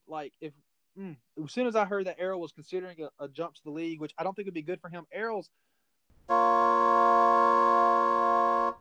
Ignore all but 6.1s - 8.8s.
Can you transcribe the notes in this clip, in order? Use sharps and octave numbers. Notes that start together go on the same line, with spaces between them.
A#3 F4 C#5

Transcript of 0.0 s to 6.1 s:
Like if mm, as soon as I heard that Errol was considering a, a jump to the league, which I don't think would be good for him. Errol's